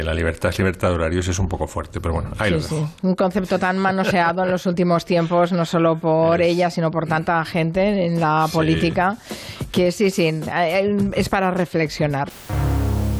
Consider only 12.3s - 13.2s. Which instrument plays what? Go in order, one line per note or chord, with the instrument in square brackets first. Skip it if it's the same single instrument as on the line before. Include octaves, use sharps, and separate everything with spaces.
[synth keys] C#2 G#2